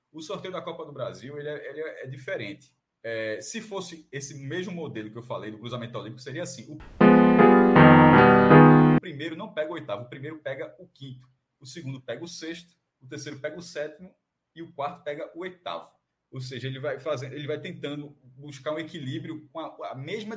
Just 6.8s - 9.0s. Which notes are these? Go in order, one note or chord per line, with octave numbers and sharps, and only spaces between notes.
F3 G#3 B3
G3 B3 F4 G#4
F2 D#3 B3 D#4
B2 G3 B3
D#3 B3 F4 G#4 B4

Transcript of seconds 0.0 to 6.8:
O sorteio da Copa do Brasil ele é, ele é diferente. É, se fosse esse mesmo modelo que eu falei do cruzamento olímpico, seria assim: o